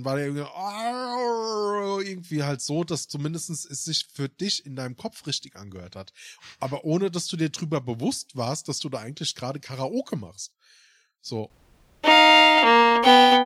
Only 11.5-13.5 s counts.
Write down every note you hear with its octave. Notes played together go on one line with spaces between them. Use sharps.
D#4 F5
A#3
B3 G5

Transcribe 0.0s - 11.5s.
war der irgendwie, irgendwie halt so, dass zumindestens es sich für dich in deinem Kopf richtig angehört hat. Aber ohne, dass du dir drüber bewusst warst, dass du da eigentlich gerade Karaoke machst. So,